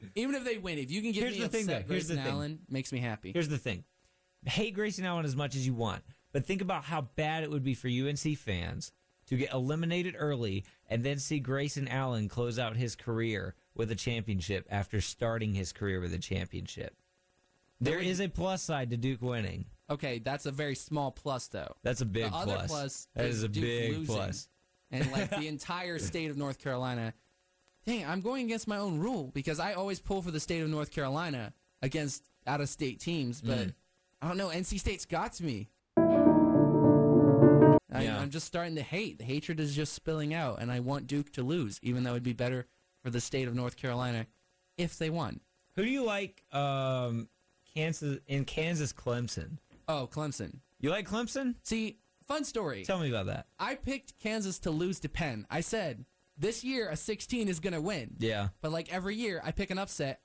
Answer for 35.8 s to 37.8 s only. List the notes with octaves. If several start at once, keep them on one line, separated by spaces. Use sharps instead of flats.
A#1 E3 E4
D4
A#1 D#3 D#4
A#1 D3 D4
D#4
A#1 D3 D4
A#2 C#4
D4
C#3 C#4
A#2 D3 D4
D#4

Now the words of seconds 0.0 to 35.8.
Even if they win, if you can get Here's me the upset, thing, though. Here's the Grayson thing. Allen makes me happy. Here's the thing. Hate Grayson Allen as much as you want, but think about how bad it would be for UNC fans to get eliminated early and then see Grayson Allen close out his career with a championship after starting his career with a championship. There is a plus side to Duke winning. Okay, that's a very small plus though. That's a big the other plus. plus that is is a Duke big losing. plus. and like the entire state of North Carolina. Dang, I'm going against my own rule because I always pull for the state of North Carolina against out of state teams, but I don't know. NC State's got to me.